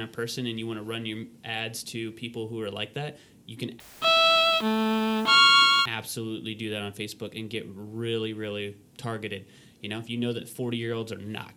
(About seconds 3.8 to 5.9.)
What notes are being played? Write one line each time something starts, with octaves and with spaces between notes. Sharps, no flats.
E5
A3
C#6 F6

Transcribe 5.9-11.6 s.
absolutely do that on Facebook and get really, really targeted. You know, if you know that 40 year olds are not